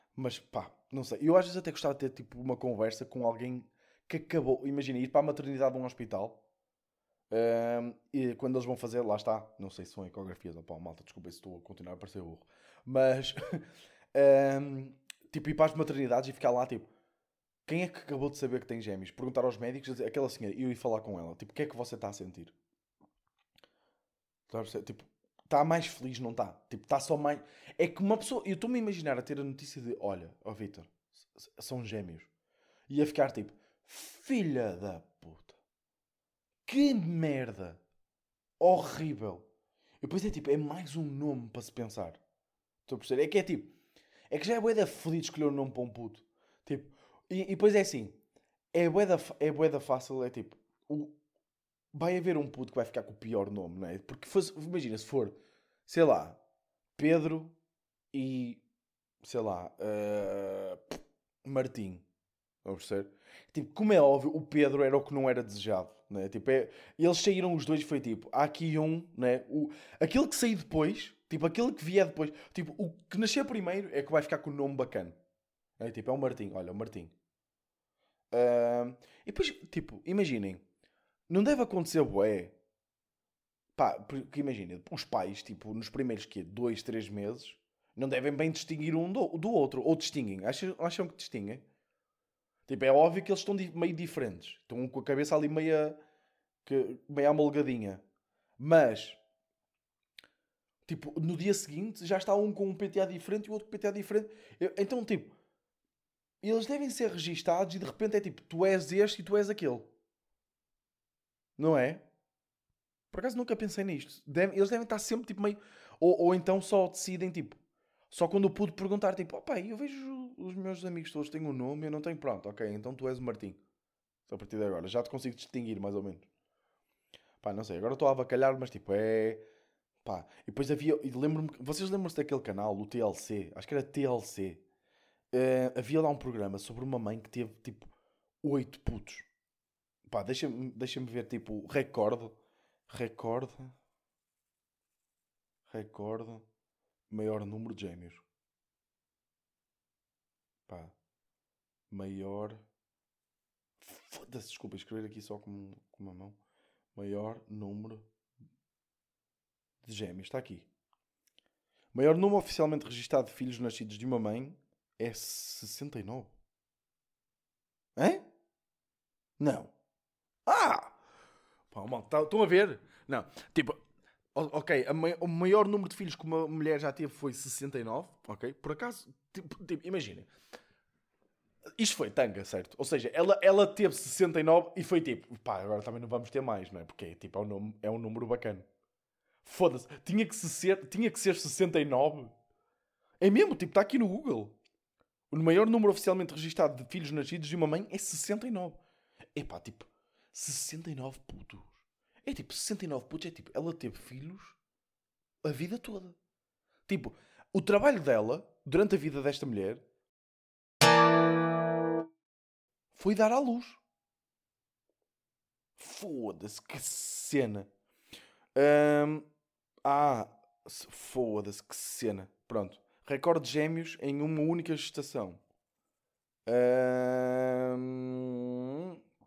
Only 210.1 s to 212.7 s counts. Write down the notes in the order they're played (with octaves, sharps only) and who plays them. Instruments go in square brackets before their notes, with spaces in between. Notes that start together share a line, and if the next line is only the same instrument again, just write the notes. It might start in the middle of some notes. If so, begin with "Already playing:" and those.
[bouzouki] E3 A#3 D5 A5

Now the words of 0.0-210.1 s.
mas pá, não sei. Eu às vezes até gostava de ter tipo uma conversa com alguém que acabou. Imagina, ir para a maternidade de um hospital. Ahm, e quando eles vão fazer, lá está. Não sei se são ecografias ou pá, malta, desculpa se estou a continuar a parecer burro. Mas, ahm, tipo, ir para as maternidades e ficar lá, tipo, quem é que acabou de saber que tem gêmeos? Perguntar aos médicos, aquela senhora, e eu ir falar com ela, tipo, o que é que você está a sentir? Perceber? Tipo, está mais feliz, não está? Tipo, está só mais. É que uma pessoa. Eu estou-me a imaginar a ter a notícia de: olha, ó Vitor, s- s- são gêmeos. E a ficar tipo: filha da puta, que merda, horrível. E depois é tipo: é mais um nome para se pensar. Estou a perceber? É que é tipo: é que já é bué da fodido escolher um nome para um puto. Tipo, e, e depois é assim: é bué da, fa- é bué da fácil, é tipo. O, vai haver um puto que vai ficar com o pior nome, não é? Porque faz- imagina, se for, sei lá, Pedro e sei lá, eh, Martim. A perceber? Tipo, como é óbvio, o Pedro era o que não era desejado, né? Tipo, é, eles saíram os dois, foi tipo, há aqui um, né? O, aquele que sair depois, tipo, aquele que vier depois, tipo, o que nascer primeiro é que vai ficar com o nome bacana. É tipo, é o Martim, olha, o Martim. Ahm, e depois, tipo, imaginem, não deve acontecer bué. Pá, porque imagina, os pais, tipo, nos primeiros quê? Dois, três meses, não devem bem distinguir um do, do outro. Ou distinguem. Acham, acham que distinguem? Tipo, é óbvio que eles estão meio diferentes. Estão com a cabeça ali meia, que, meio amolgadinha. Mas, tipo, no dia seguinte já está um com um PTA diferente e o outro com PTA diferente. Eu- Então, tipo, eles devem ser registados e de repente é tipo, tu és este e tu és aquele. Não é? Por acaso nunca pensei nisto. Deve- eles devem estar sempre tipo meio. Ou, ou então só decidem tipo. Só quando eu pude perguntar, tipo, oh pai, eu vejo os meus amigos todos têm um nome eu não tenho. Pronto, ok, então tu és o Martim. Só a partir de agora. Já te consigo distinguir, mais ou menos. Pá, não sei, agora estou a avacalhar, mas tipo, é. Pá, e depois havia. e Lembro-me. Vocês lembram-se daquele canal, o TLC? Acho que era TLC. Eh, havia lá um programa sobre uma mãe que teve tipo oito putos. Pá, deixa-me deixa ver tipo recorde. Recorde. Recorde. Maior número de gêmeos. Pá. Maior. Foda-se, desculpa, escrever aqui só com, com uma mão. Maior número de gêmeos. Está aqui. Maior número oficialmente registado de filhos nascidos de uma mãe é 69. Hã? Não. Ah! Pá, mal, estão a ver? Não. Tipo, ok, mai- o maior número de filhos que uma mulher já teve foi 69. Ok? Por acaso, tipo, tipo, imaginem. Isto foi tanga, certo? Ou seja, ela, ela teve 69 e foi tipo, pá, agora também não vamos ter mais, não é? Porque tipo, é um, nome, é um número bacana. Foda-se, tinha que, se ser, tinha que ser 69. É mesmo, tipo, está aqui no Google. O maior número oficialmente registado de filhos nascidos de uma mãe é 69. Epá, tipo, 69 putos. É tipo, 69 putos é tipo, ela teve filhos a vida toda. Tipo, o trabalho dela, durante a vida desta mulher,